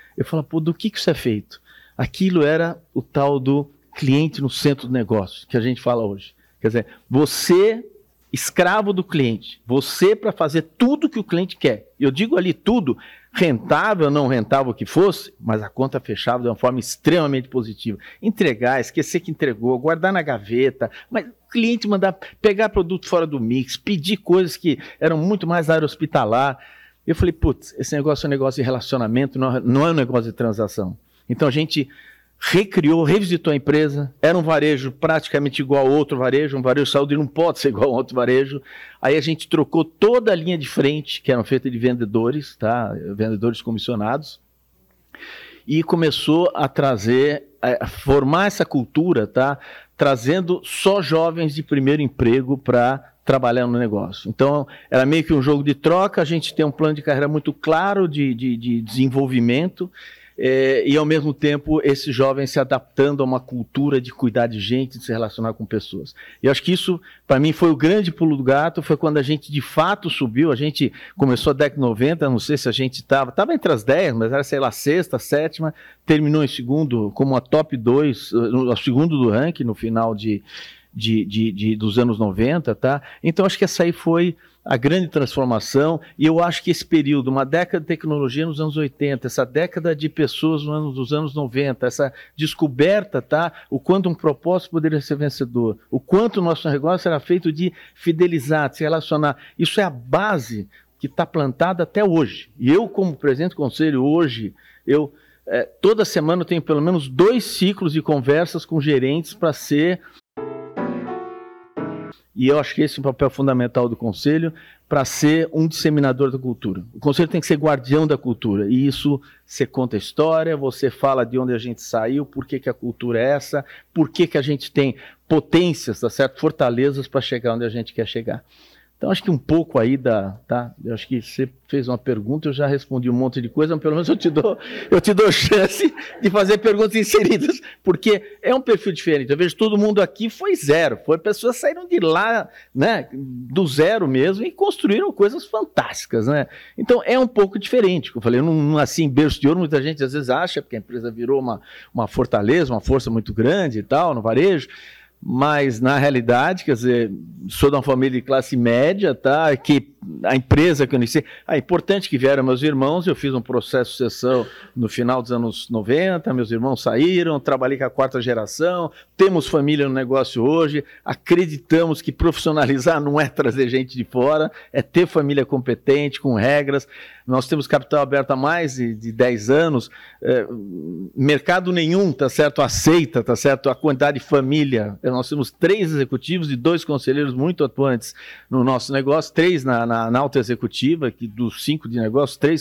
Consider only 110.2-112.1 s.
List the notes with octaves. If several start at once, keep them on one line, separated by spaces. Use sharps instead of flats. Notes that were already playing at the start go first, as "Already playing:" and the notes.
C3 E4 G#4 A4
A#2 F3 G3 B3 C#4
F4 F#4 A4
G#2 C#3 E3 A#3 D#4